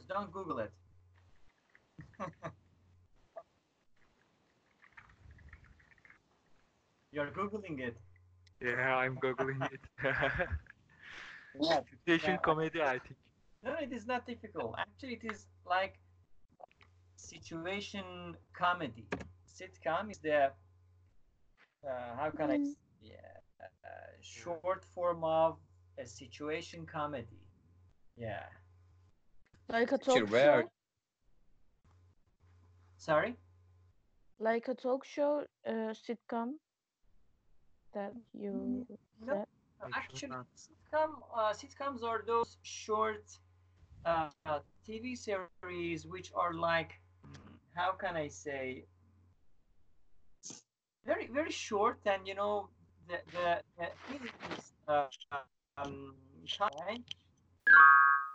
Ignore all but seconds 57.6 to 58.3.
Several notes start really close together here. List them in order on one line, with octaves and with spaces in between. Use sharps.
G#6 G6 F6 C#6 D#6